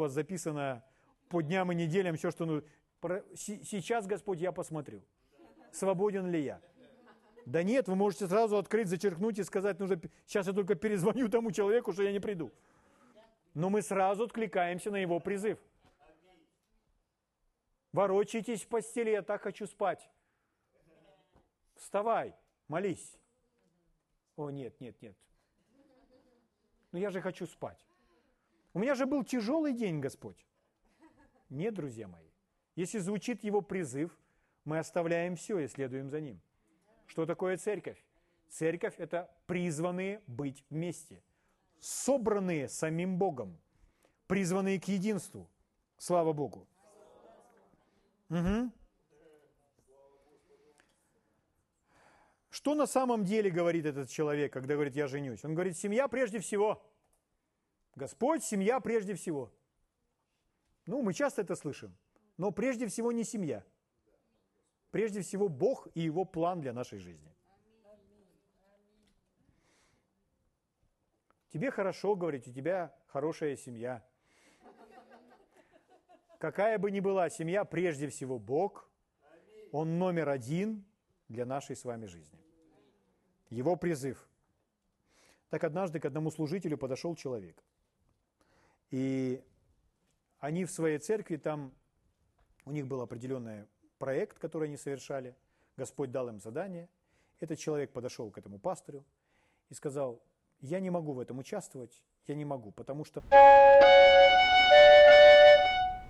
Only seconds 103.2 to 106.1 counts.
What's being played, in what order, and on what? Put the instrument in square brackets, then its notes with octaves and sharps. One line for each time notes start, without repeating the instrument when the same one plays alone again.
[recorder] C#5 [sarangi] G#5
[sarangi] F#5
[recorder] D5
[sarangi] F#5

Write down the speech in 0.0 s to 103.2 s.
вас записано по дням и неделям все, что... Ну, сейчас, Господь, я посмотрю, свободен ли я. Да нет, вы можете сразу открыть, зачеркнуть и сказать, нужно, сейчас я только перезвоню тому человеку, что я не приду. Но мы сразу откликаемся на его призыв. ворочаетесь в постели, я так хочу спать. Вставай, молись. О, нет, нет, нет. Ну я же хочу спать. У меня же был тяжелый день, Господь. Нет, друзья мои. Если звучит его призыв, мы оставляем все и следуем за ним. Что такое церковь? Церковь– это призванные быть вместе, собранные самим Богом, призванные к единству. Слава Богу. Угу. Что на самом деле говорит этот человек, когда говорит «я женюсь»? Он говорит «семья прежде всего». Господь, семья прежде всего. Ну, мы часто это слышим. Но прежде всего не семья. Прежде всего Бог и Его план для нашей жизни. Тебе хорошо говорить, у тебя хорошая семья. Какая бы ни была семья, прежде всего Бог, Он номер один для нашей с вами жизни. Его призыв. Так однажды к одному служителю подошел человек. И они в своей церкви, там у них был определенный проект, который они совершали. Господь дал им задание. Этот человек подошел к этому пастору и сказал, я не могу в этом участвовать, я не могу, потому что